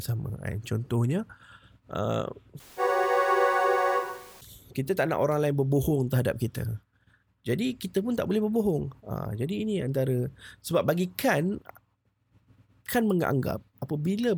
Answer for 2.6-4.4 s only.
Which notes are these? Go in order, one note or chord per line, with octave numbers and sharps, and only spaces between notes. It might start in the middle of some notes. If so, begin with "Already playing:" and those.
F#4 G4 B4 C#5 F#5 A#5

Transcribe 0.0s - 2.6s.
sama. Eh, contohnya uh,